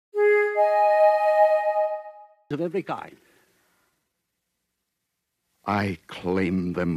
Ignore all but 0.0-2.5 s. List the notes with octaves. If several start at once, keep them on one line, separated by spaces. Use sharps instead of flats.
G#4
D#5 G#5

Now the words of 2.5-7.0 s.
of every kind. I claim them